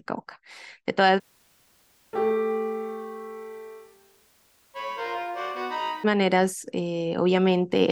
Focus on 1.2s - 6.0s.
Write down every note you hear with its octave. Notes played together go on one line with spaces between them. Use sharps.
A3 G4
C#5 B5
F4 A#4 C5
F4
F#4 C5 D5
B3 F#4
D#4 A#5 B5